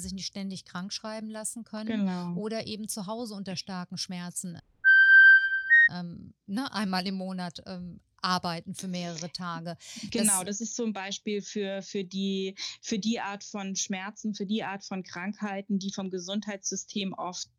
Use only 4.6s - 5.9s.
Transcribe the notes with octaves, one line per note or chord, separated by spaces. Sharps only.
G6
A#6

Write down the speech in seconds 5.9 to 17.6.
ähm, ne, einmal im Monat ähm, arbeiten für mehrere Tage. Genau, das, das ist zum Beispiel für, für, die, für die Art von Schmerzen, für die Art von Krankheiten, die vom Gesundheitssystem oft